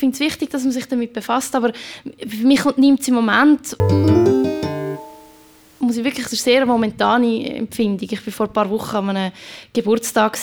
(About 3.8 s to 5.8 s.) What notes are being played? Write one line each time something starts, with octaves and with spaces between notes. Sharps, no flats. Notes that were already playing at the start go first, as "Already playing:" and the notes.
Already playing: G2 A4
G3 D4
A2 D#4
F4
C4 G4
D#4
D3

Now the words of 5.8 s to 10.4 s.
muss ich wirklich, ist sehr momentane Empfindung. Ich war vor ein paar Wochen an einem Geburtstag